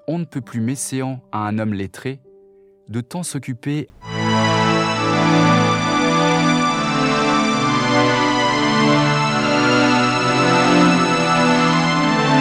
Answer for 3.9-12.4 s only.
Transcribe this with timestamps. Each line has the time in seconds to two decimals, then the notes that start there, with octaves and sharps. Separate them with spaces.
4.00 A2 E3 A3 B5
4.44 E6
4.88 A2 E3 B3 D4 D6
5.76 E3 B3 D4 D6
6.19 D6
6.63 D3 A3 C4 E6
7.06 D6
7.49 B2 B3 D4 C6
7.94 B5
8.37 D3 A3 D4 C6
8.81 E6
9.24 B2 B3 D4 F6
9.68 E6
10.12 C3 F3 B3 D4 E6
10.99 E3 B3 D4
11.43 C6
11.86 D3 A3 C4 A5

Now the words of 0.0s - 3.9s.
on ne peut plus messéant à un homme lettré, de tant s'occuper